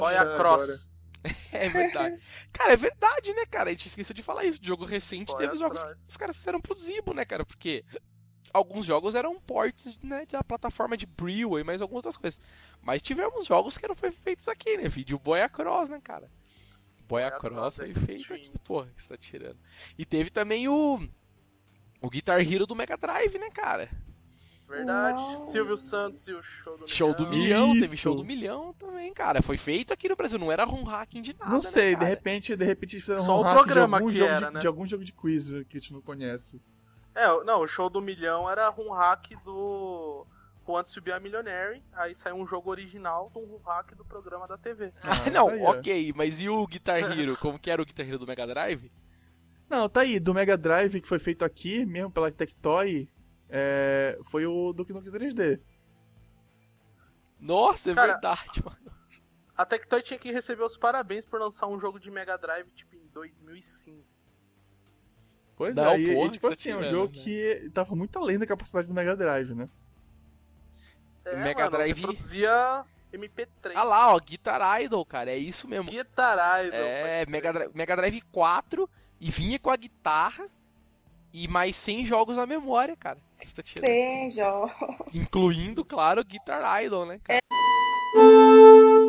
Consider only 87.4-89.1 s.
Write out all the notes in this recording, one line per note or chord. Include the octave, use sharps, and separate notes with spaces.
B5
C4 A4 A5